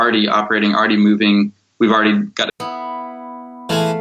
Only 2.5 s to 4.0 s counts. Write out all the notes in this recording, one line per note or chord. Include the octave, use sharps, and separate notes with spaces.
B3 E4
E3 G#3 A3 F5 A5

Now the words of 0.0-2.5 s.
already operating, already moving. We've already got